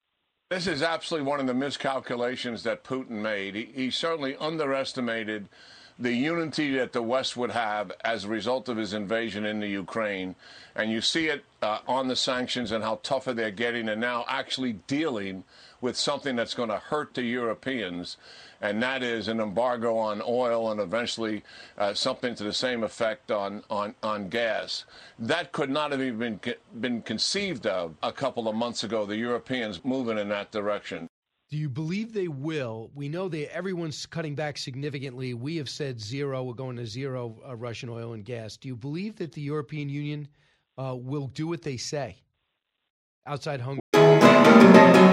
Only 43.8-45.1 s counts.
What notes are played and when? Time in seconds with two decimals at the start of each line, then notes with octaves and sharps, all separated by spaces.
43.94 D#3 E4 G#4
44.21 G#3 B3 E4 B4 C5 D5
44.44 G3 A3 A#3 C#4 G4 D#5
44.60 C3 F#3
44.74 F3 C4 C#5 D#5 A5
44.94 F#3 F5 G#5